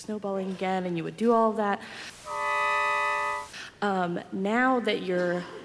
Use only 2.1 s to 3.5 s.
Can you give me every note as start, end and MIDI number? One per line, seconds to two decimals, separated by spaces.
2.27 3.43 68
2.27 3.43 74
2.27 3.43 81
2.27 3.43 83
2.27 3.43 85
2.27 3.43 87